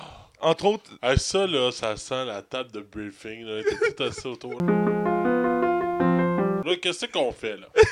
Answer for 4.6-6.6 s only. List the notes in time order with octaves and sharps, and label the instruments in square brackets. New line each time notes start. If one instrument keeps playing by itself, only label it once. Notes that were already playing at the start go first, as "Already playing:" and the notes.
Already playing: [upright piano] F3
[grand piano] G#3
G#3
F4
B3
F4
F4
F4
[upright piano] F3 [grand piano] C4
[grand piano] C5
G3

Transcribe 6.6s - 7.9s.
Là, qu'est-ce qu'on fait, là?